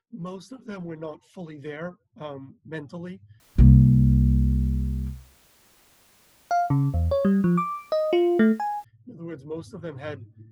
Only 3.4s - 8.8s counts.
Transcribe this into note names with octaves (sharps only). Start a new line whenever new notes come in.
C2 A#3
F5
C#3
E2
C#5
G3
F3
D6
D#5
F4
A3
G#5